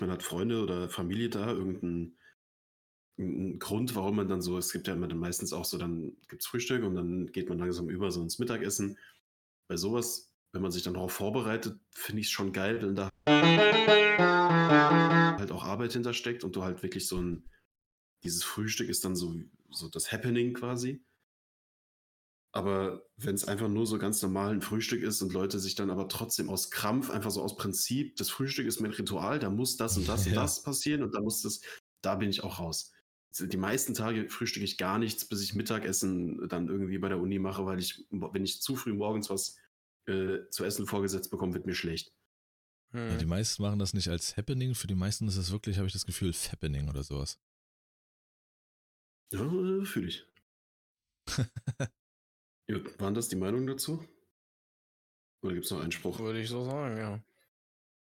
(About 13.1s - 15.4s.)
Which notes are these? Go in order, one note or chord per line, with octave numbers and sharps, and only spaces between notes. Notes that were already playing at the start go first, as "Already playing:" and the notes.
D3
E3
G#3
A3
G#3
F3
E3
D3
E3
E3